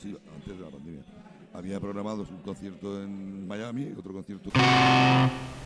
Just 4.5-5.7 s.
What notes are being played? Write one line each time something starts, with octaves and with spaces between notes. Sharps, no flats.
C3 F#4